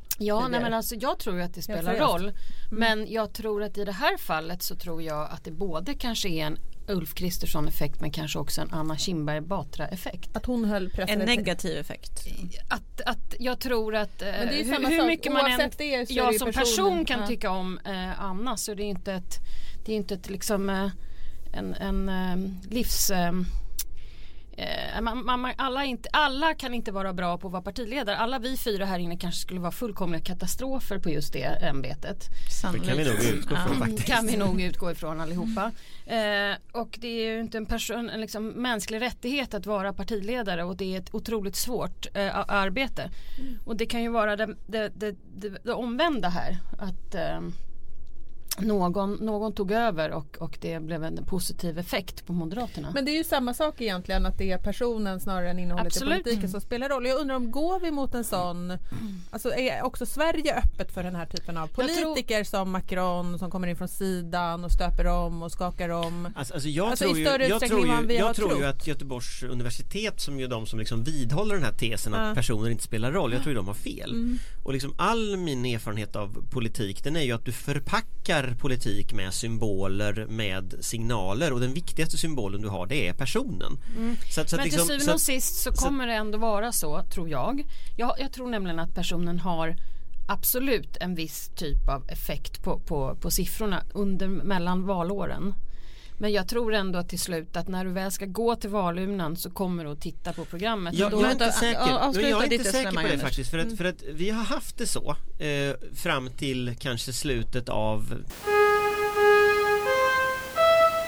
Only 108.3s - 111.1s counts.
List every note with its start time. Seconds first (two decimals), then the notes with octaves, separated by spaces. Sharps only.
108.45 G#4
109.15 G#4
109.86 C5
110.56 E5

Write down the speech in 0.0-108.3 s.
Ja, nej men alltså jag tror ju att det spelar seriöst. Mm. roll. Men jag tror att i det här fallet så tror jag att det både kanske är en Ulf Kristersson effekt men kanske också en Anna Kinberg Batra effekt. Att hon höll pressen En negativ effekt. Att, att jag tror att eh, Men det är ju hur, samma hur sak. mycket man än, Oavsett det jag som personen. person kan Ja. tycka om eh, Anna så det är inte ett, det är inte ett liksom eh, en, en eh, livs eh, man, man, man, alla, inte, alla kan inte vara bra på att vara partiledare. Alla vi fyra här inne kanske skulle vara fullkomliga katastrofer på just det ämbetet. Det kan vi nog utgå från faktiskt. kan vi nog utgå ifrån allihopa. Eh, och det är ju inte en, person, en liksom mänsklig rättighet att vara partiledare och det är ett otroligt svårt eh, arbete. Och det kan ju vara det, det, det, det omvända här. Att eh, någon, någon tog över och, och det blev en positiv effekt på Moderaterna. Men det är ju samma sak egentligen att det är personen snarare än innehållet Absolut. i politiken som spelar roll. Jag undrar om går vi mot en sån, alltså är också Sverige öppet för den här typen av Jag tror- politiker som Macron som kommer in från sidan och stöper om och skakar om? Alltså, alltså jag Alltså, i tror, ju, jag tror, ju, jag tror ju att Göteborgs universitet som ju är de som liksom vidhåller den här tesen att Ja. personer inte spelar roll, jag tror ju de har fel. Mm. Och liksom all min erfarenhet av politik den är ju att du förpackar politik med symboler, med signaler och den viktigaste symbolen du har det är personen. Så att, så att Men liksom- till syvende och sist så så- kommer det ändå vara så, tror jag. jag. Jag tror nämligen att personen har absolut en viss typ av effekt på, på, på siffrorna under mellan valåren. Men jag tror ändå att till slut att när du väl ska gå till valurnan så kommer du att titta på programmet. Jag, jag är inte säker, avsluta jag är inte säker på det faktiskt för att, för att vi har haft det så eh, fram till kanske slutet av